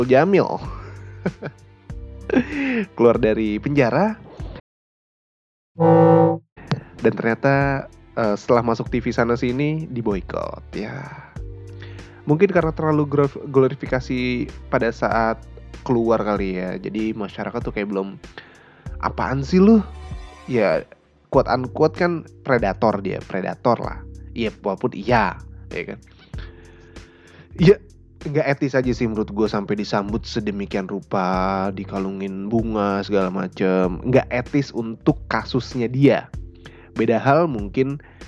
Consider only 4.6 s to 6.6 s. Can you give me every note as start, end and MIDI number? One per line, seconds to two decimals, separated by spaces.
5.79 6.32 45
5.79 6.32 51
5.79 6.32 52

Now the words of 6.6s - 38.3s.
dan ternyata eh, setelah masuk TV sana sini diboykot ya. Mungkin karena terlalu glor- glorifikasi pada saat keluar kali ya. Jadi masyarakat tuh kayak belum apaan sih lu? Ya quote unquote kan predator dia, predator lah. Iya walaupun iya, ya kan. Iya nggak etis aja sih menurut gue sampai disambut sedemikian rupa, dikalungin bunga segala macem. Nggak etis untuk kasusnya dia. Beda hal mungkin